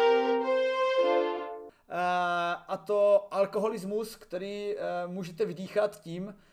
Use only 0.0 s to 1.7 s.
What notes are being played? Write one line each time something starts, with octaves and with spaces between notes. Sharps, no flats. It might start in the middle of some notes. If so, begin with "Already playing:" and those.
Already playing: C4 G4 A#4
C5
D4 F4 A4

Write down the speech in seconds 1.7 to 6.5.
eh, a to alkoholismus, který eh, můžete vydýchat tím,